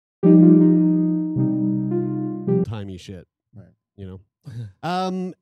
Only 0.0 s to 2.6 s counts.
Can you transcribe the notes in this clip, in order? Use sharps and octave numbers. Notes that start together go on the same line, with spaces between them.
F3 G3 D#4 G4
F4
D#4
C3 G3 D#4
F4
C3 F3 G3 G4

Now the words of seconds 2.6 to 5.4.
timey shit. Right. You know. Um.